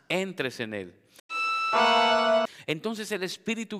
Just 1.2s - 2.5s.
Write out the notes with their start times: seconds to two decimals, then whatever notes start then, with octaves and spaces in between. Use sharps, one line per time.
1.32 E6
1.73 A3 A#3 B4 F#5 A5
2.08 E5